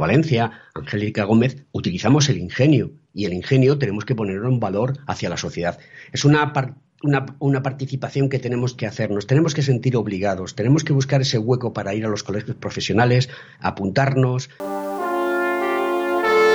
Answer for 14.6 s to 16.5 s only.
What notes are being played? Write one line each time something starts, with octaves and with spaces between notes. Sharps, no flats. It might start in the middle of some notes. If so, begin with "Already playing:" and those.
Already playing: G3 D4 G4
A3 C#4 F4
G4
G3 A#3 C#4 F4 A4